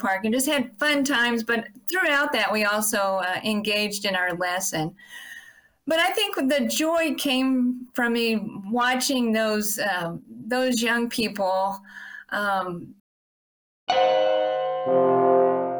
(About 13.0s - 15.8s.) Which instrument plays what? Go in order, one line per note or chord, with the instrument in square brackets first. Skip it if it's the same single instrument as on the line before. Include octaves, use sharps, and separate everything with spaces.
[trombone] D#3 [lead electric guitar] C5 F#5
[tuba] C3 [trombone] F3